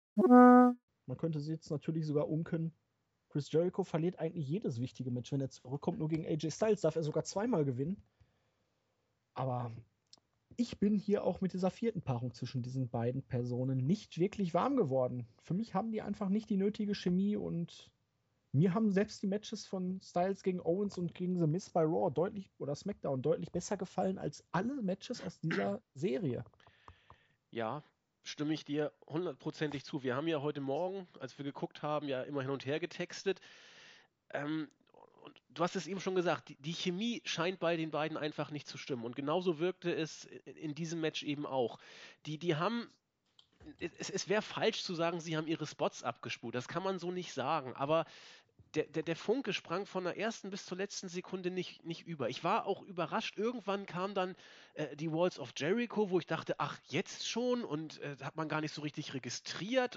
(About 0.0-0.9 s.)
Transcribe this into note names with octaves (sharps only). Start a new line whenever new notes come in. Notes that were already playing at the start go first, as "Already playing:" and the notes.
G#3
F#4
B3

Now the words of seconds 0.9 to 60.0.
Man könnte sie jetzt natürlich sogar umkennen. Chris Jericho verliert eigentlich jedes wichtige Match, wenn er zurückkommt. Nur gegen AJ Styles darf er sogar zweimal gewinnen. Aber ich bin hier auch mit dieser vierten Paarung zwischen diesen beiden Personen nicht wirklich warm geworden. Für mich haben die einfach nicht die nötige Chemie und mir haben selbst die Matches von Styles gegen Owens und gegen The Miz bei Raw deutlich oder SmackDown deutlich besser gefallen als alle Matches aus dieser Serie. Ja, stimme ich dir hundertprozentig zu. Wir haben ja heute Morgen, als wir geguckt haben, ja immer hin und her getextet. Ähm, und du hast es eben schon gesagt, die, die, Chemie scheint bei den beiden einfach nicht zu stimmen. Und genauso wirkte es in, in diesem Match eben auch. Die, die haben es, es wäre falsch zu sagen, sie haben ihre Spots abgespult. Das kann man so nicht sagen. Aber der, der, der, Funke sprang von der ersten bis zur letzten Sekunde nicht, nicht über. Ich war auch überrascht. Irgendwann kam dann äh, die Walls of Jericho, wo ich dachte, ach, jetzt schon? Und äh, hat man gar nicht so richtig registriert.